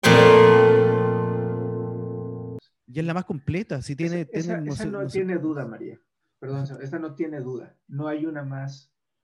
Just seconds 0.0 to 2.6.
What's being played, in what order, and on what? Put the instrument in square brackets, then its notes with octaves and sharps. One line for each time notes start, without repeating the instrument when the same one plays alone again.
[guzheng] F2 A#2 A3 C5 G5